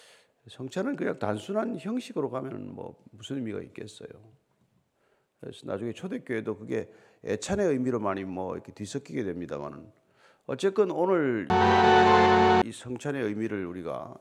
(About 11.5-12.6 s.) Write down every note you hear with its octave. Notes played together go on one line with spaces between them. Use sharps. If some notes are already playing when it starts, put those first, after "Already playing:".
Already playing: F#2 F#3 A3
G4 B4
F#4 A4
A4 C5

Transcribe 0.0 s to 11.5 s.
성찬은 그냥 단순한 형식으로 가면 뭐 무슨 의미가 있겠어요. 그래서 나중에 초대교회도 그게 애찬의 의미로 많이 뭐 이렇게 뒤섞이게 됩니다만은 어쨌건 오늘